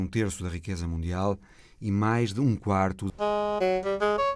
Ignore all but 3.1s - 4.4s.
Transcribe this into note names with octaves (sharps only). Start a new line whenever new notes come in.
G#3
F#3
G3
G#3
C#5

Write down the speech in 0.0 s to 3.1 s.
um terço da riqueza mundial e mais de um quarto